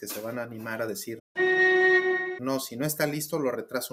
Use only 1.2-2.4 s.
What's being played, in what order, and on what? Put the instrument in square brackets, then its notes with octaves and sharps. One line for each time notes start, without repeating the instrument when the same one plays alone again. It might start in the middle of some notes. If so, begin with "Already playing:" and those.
[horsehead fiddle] F#4 [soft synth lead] A#6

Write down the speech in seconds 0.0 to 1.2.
que se van a animar a decir,